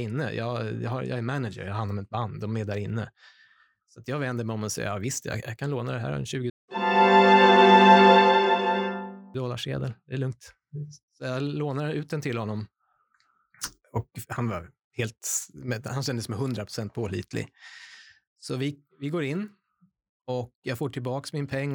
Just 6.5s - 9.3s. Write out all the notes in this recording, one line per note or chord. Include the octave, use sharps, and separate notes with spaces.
G3 B3 F#4 C5 F5 A5